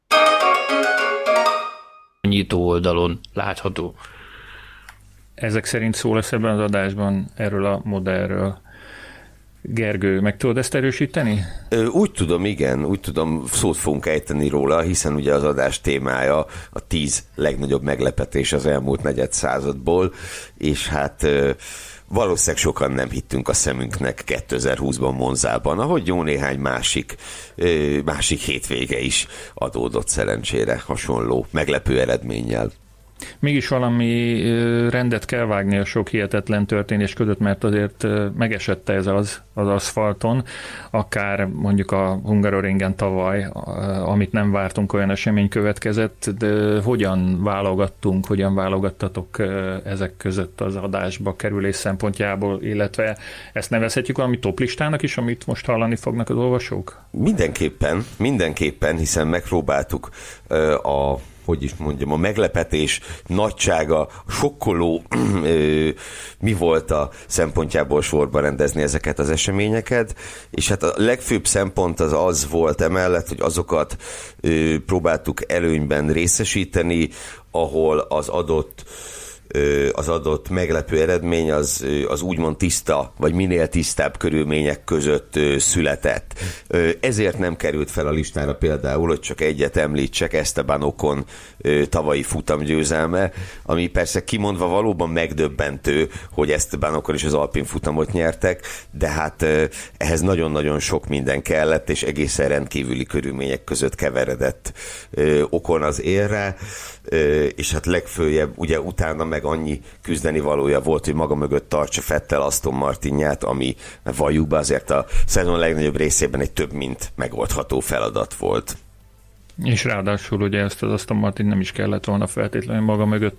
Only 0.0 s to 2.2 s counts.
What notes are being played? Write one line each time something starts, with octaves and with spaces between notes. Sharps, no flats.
A#3 D#4 G#4 D#6
D#5
A#3 C#4 F#4 C#5
C#5
C#4 G#4 D#5
F#5
A#3 D#4 G#4 C#5
A#3 F#4 D#5
A#5
D#6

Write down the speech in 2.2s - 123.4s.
nyitó oldalon látható. Ezek szerint szó lesz ebben az adásban erről a modellről. Gergő, meg tudod ezt erősíteni? Úgy tudom, igen, úgy tudom, szót fogunk ejteni róla, hiszen ugye az adás témája a tíz legnagyobb meglepetés az elmúlt negyed századból, és hát valószínűleg sokan nem hittünk a szemünknek 2020-ban Monzában, ahogy jó néhány másik, másik hétvége is adódott szerencsére hasonló meglepő eredménnyel. Mégis valami rendet kell vágni a sok hihetetlen történés között, mert azért megesette ez az, az aszfalton, akár mondjuk a Hungaroringen tavaly, amit nem vártunk, olyan esemény következett, de hogyan válogattunk, hogyan válogattatok ezek között az adásba kerülés szempontjából, illetve ezt nevezhetjük valami toplistának is, amit most hallani fognak az olvasók? Mindenképpen, mindenképpen, hiszen megpróbáltuk a hogy is mondjam, a meglepetés nagysága, sokkoló mi volt a szempontjából sorba rendezni ezeket az eseményeket, és hát a legfőbb szempont az az volt emellett, hogy azokat próbáltuk előnyben részesíteni, ahol az adott az adott meglepő eredmény az, az úgymond tiszta, vagy minél tisztább körülmények között született. Ezért nem került fel a listára például, hogy csak egyet említsek, Esteban Ocon tavalyi futamgyőzelme, ami persze kimondva valóban megdöbbentő, hogy Esteban Ocon is az Alpin futamot nyertek, de hát ehhez nagyon-nagyon sok minden kellett, és egészen rendkívüli körülmények között keveredett Ocon az érre és hát legfőjebb, ugye utána meg annyi küzdeni valója volt, hogy maga mögött tartsa Fettel Aston Martinját, ami valljuk be azért a szezon legnagyobb részében egy több mint megoldható feladat volt. És ráadásul ugye ezt az Aston Martin nem is kellett volna feltétlenül maga mögött